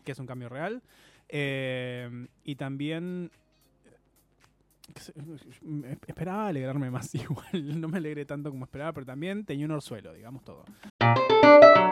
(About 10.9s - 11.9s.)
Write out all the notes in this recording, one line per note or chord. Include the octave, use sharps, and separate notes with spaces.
A#2
C5
A4
D4
E5
F#3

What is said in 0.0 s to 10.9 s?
que es un cambio real. Eh, y también esperaba alegrarme más igual. No me alegré tanto como esperaba, pero también tenía un orzuelo, digamos todo.